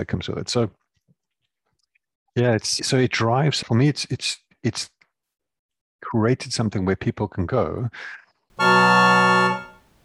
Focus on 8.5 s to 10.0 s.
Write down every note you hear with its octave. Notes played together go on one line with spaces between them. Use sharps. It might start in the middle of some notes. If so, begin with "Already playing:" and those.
B2 F#3 A5 C#6 F6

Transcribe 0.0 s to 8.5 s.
that comes with it. So yeah, it's so it drives for me. It's it's it's created something where people can go